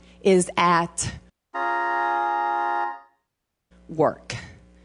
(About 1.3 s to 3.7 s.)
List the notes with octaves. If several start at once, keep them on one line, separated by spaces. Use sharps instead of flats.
C#4 F4 G#4 A#5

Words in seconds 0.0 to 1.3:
is at